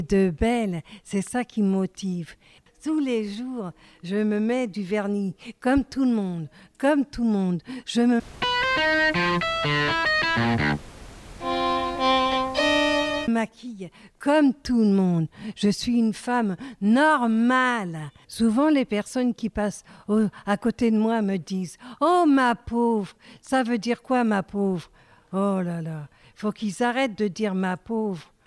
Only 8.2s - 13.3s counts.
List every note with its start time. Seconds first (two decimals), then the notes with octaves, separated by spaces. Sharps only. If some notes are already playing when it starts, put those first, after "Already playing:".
8.43 B4
8.63 C5
8.77 D#4
9.15 F3
9.42 E5
9.64 D3
9.88 E4
10.06 D#5
10.23 E4
10.37 A#2
10.59 D2
11.42 C4 F4
11.98 C4
12.56 D4 D#5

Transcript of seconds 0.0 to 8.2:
de belle. C'est ça qui me motive. Tous les jours, je me mets du vernis, comme tout le monde, comme tout le monde. Je me